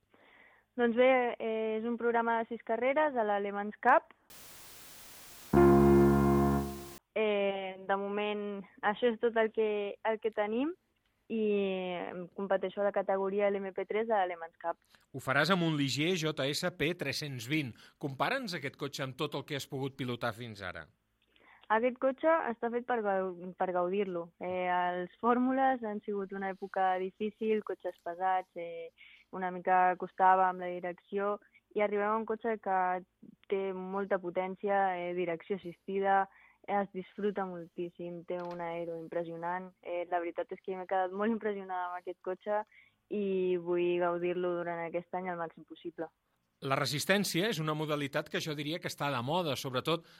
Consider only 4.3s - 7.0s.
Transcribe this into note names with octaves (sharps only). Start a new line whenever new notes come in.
C#2 F4